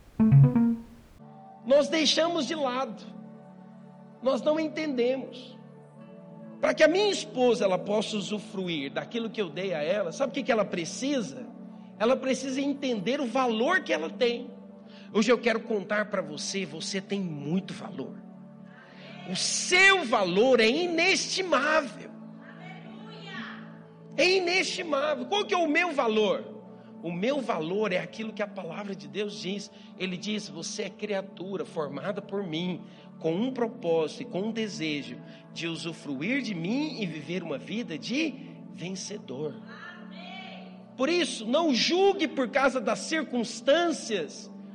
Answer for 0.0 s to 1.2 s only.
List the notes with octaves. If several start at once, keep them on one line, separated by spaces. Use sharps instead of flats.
A3
C#3
B3
A#3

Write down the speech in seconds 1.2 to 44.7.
Nós deixamos de lado. Nós não entendemos. Para que a minha esposa ela possa usufruir daquilo que eu dei a ela, sabe o que, que ela precisa? Ela precisa entender o valor que ela tem. Hoje eu quero contar para você, você tem muito valor. O seu valor é inestimável. É inestimável. Qual que é o meu valor? O meu valor é aquilo que a palavra de Deus diz. Ele diz: Você é criatura formada por mim, com um propósito e com um desejo de usufruir de mim e viver uma vida de vencedor. Por isso, não julgue por causa das circunstâncias